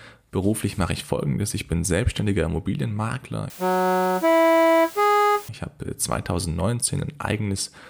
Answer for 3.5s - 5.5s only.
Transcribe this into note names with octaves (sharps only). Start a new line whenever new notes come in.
F#3
E4
G#4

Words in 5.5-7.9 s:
Ich habe 2019 ein eigenes